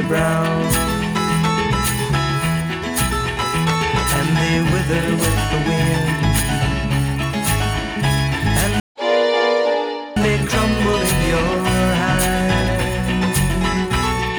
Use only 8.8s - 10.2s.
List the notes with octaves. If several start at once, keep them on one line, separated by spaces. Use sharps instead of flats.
B3 F4 G#4 A#4 D5
B3 F4 G#4
A#3 D4 G#4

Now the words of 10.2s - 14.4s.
they crumble in your hand.